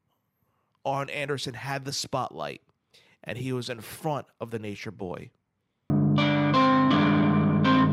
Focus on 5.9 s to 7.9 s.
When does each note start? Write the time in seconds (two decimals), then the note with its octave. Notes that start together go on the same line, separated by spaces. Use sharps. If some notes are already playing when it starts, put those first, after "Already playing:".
Already playing: G2 D3 G#3
6.18 D4 D5
6.54 C4 C5
6.90 G2 D#3 G#3 D4 D5
7.65 C4 C5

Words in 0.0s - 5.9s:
Arn Anderson had the spotlight and he was in front of the nature boy,